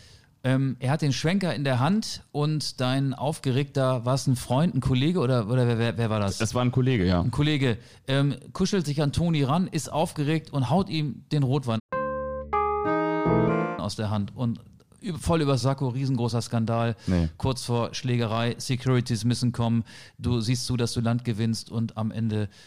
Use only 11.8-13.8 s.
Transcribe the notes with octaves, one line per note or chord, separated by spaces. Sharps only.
D2 C5
G#4 D6
E3 D#4
B1 E3 A3
F3 A#3 D4 F4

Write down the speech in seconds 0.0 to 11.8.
Ähm, er hat den Schwenker in der Hand und dein aufgeregter, war es ein Freund, ein Kollege oder, oder wer, wer, wer war das? Das war ein Kollege, ja. Ein Kollege ähm, kuschelt sich an Toni ran, ist aufgeregt und haut ihm den Rotwein